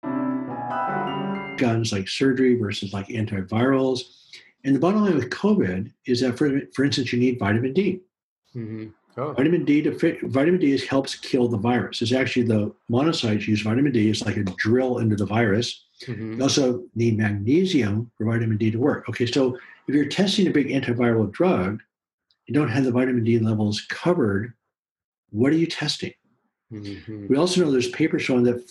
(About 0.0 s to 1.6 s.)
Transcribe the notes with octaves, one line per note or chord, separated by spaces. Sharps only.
C3 C#4 D4 E4
B2 G#5
E5 G5 B5 D#6 E6 F#6
D3 F#3 G3 F4 F#4 B5
C#3 G3 F7
C7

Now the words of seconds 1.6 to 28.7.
guns like surgery versus like antivirals. And the bottom line with COVID is that, for, for instance, you need vitamin D. Mm-hmm. Oh. Vitamin D to vitamin D helps kill the virus. It's actually the monocytes use vitamin D. It's like a drill into the virus. Mm-hmm. You also need magnesium for vitamin D to work. Okay, so if you're testing a big antiviral drug, you don't have the vitamin D levels covered. What are you testing? Mm-hmm. We also know there's papers showing that